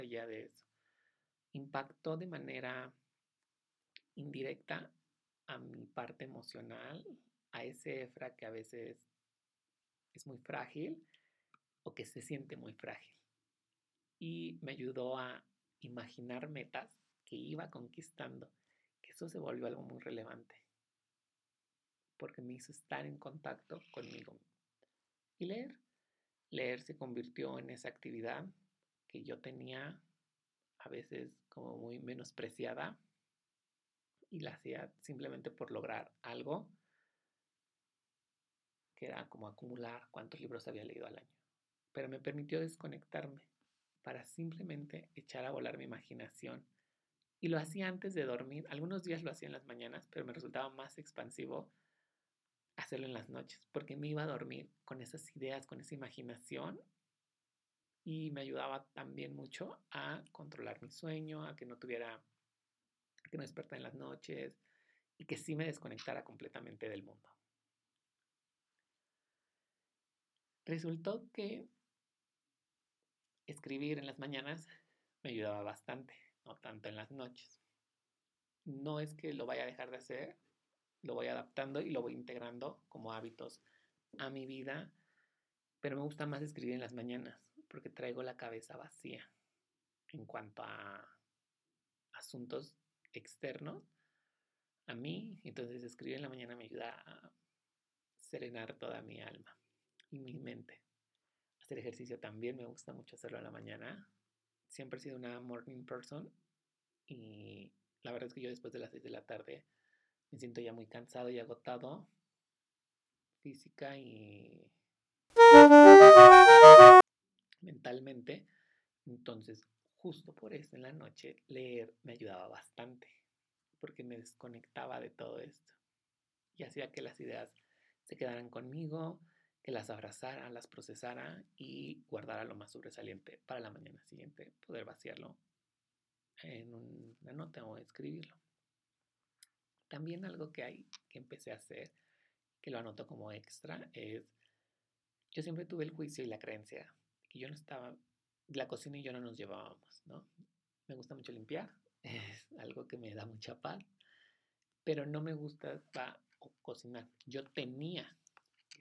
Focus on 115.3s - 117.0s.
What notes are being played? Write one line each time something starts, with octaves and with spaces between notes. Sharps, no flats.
A#4
D4
D4
G4
D#5
F#4
G5
A#4
D#5
F#4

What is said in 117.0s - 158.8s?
mentalmente. Entonces, justo por eso en la noche leer me ayudaba bastante, porque me desconectaba de todo esto y hacía que las ideas se quedaran conmigo, que las abrazara, las procesara y guardara lo más sobresaliente para la mañana siguiente, poder vaciarlo en una nota o escribirlo. También algo que hay que empecé a hacer, que lo anoto como extra, es yo siempre tuve el juicio y la creencia que yo no estaba, la cocina y yo no nos llevábamos, ¿no? Me gusta mucho limpiar, es algo que me da mucha paz, pero no me gusta cocinar. Yo tenía